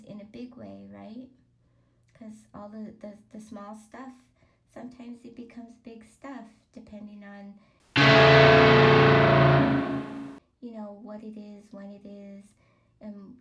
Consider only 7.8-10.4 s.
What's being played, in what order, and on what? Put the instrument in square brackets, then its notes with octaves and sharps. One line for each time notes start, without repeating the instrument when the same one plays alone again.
[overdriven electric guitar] C#3 A3